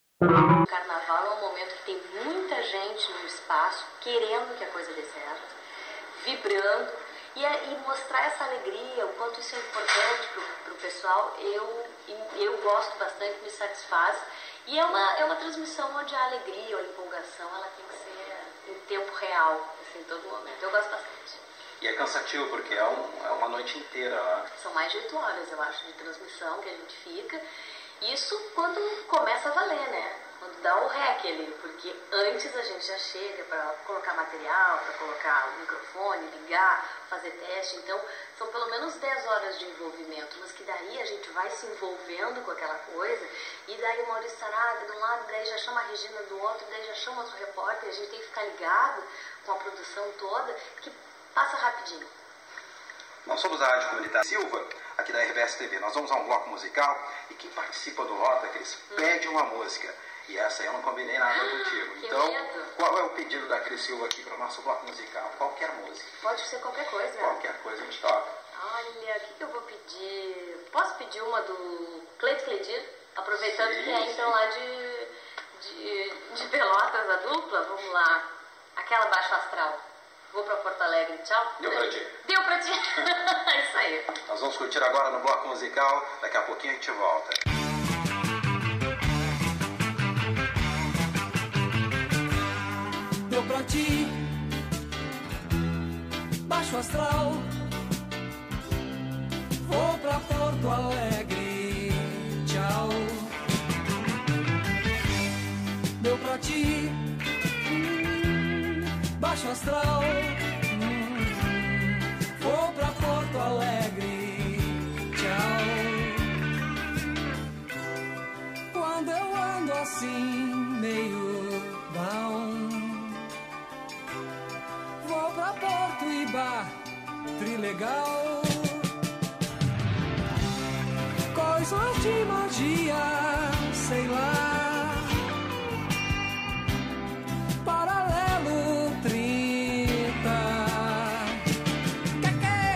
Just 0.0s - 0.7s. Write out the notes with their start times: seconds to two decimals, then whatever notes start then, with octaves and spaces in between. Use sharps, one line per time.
0.22 F3
0.29 E3
0.36 D#3 F3
0.49 E3 F#3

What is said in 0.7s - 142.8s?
carnaval é um momento que tem muita gente no espaço querendo que a coisa dê certo, vibrando e, a- e mostrar essa alegria, o quanto isso é importante para o pessoal, eu, eu gosto bastante, me satisfaz. E é uma, é uma transmissão onde a alegria, a empolgação, ela tem que ser em tempo real, assim, em todo momento. Eu gosto bastante. E é cansativo porque é, um- é uma noite inteira lá. São mais de oito horas, eu acho, de transmissão que a gente fica. Isso quando começa a valer, né? Quando dá o rec ali, porque antes a gente já chega para colocar material, para colocar o microfone, ligar, fazer teste. Então, são pelo menos 10 horas de envolvimento, mas que daí a gente vai se envolvendo com aquela coisa, e daí o Maurício Sarada de um lado, daí já chama a Regina do outro, daí já chama outro repórter, a gente tem que ficar ligado com a produção toda, que passa rapidinho. Nós somos a Rádio Comunitária Silva, aqui da RBS TV. Nós vamos a um bloco musical e quem participa do Rota, Cris, pede uma música. E essa eu não combinei nada contigo. que Então, medo. qual é o pedido da Cris Silva aqui para o nosso bloco musical? Qualquer música. Pode ser qualquer coisa. Qualquer coisa a gente toca. Olha, o que, que eu vou pedir? Posso pedir uma do Cleito Cledir? Aproveitando Sim, que é então lá de, de, de Pelotas a dupla, vamos lá. Aquela baixo astral. Vou pra Porto Alegre, tchau. Deu pra ti. Deu pra ti. Isso aí. Nós vamos curtir agora no bloco musical. Daqui a pouquinho a gente volta. Deu pra ti Baixo astral Vou pra Porto Alegre Tchau Deu pra ti Baixo astral Alegre. Tchau. Quando eu ando assim, meio down, vou pra Porto e Bar, trilegal. Coisas de magia, sei lá. Para